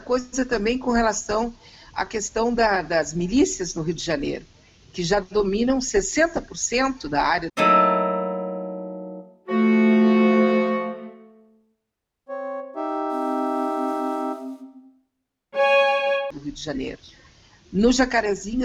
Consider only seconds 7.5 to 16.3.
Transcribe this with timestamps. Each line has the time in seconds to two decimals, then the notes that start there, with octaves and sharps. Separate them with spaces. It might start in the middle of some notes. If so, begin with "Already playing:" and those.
7.57 F#3 A3 A#3 D#4 E4 D#5
9.49 F3 A3 F#4
12.29 C4 C#5
12.76 D#4 G4 E5
13.11 C4
15.56 C#5 G#5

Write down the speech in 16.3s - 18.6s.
do Rio de Janeiro. No Jacarezinho,